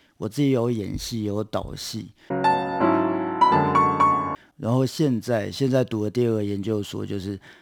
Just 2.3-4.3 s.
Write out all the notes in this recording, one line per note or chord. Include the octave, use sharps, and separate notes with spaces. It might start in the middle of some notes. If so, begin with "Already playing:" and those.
Already playing: C#2 C#3 F#3
A5
G#2 F#3 C#4 E4
B5
F#2 D3 G#3 A5
C#6
C#6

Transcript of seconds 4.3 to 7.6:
然后现在现在读的第二个研究所就是。